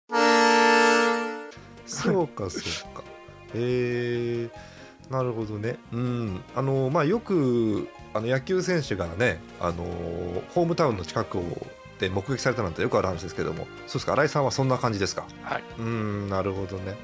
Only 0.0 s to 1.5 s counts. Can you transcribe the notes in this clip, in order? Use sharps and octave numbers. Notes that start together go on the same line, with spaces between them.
A#3 D4 A4